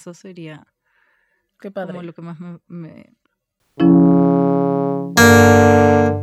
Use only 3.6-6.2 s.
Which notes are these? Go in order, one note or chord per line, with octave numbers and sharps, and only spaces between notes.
C#3 F3 C#4 E4
G2 D3 A#3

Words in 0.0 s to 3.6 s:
eso sería Qué padre. como lo que más me...